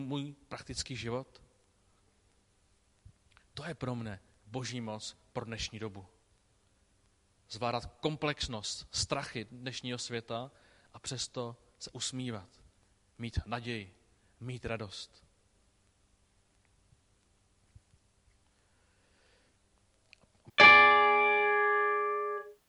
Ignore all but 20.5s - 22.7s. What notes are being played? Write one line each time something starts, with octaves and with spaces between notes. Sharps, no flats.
G#4 D5